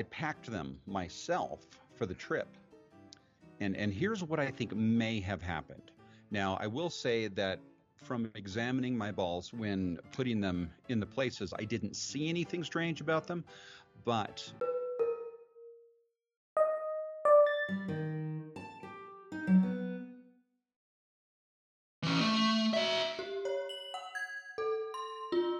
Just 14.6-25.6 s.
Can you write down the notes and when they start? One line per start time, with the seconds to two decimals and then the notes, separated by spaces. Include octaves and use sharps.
14.61 B4
14.99 A#4
16.57 D#5
17.25 D5
17.46 A6
17.69 G3
17.88 D#3
18.56 A5
18.83 G4
19.32 D#4
19.47 F#3
19.63 B3
22.03 E3 C#4
22.20 A3
22.73 F#4 E5
23.19 G4
23.45 C#5
23.69 F#7
23.94 F#5
24.15 G#6
24.58 A4
24.94 C6
25.32 F4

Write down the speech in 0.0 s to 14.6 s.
packed them myself for the trip. And and here's what I think may have happened. Now, I will say that from examining my balls when putting them in the places, I didn't see anything strange about them. But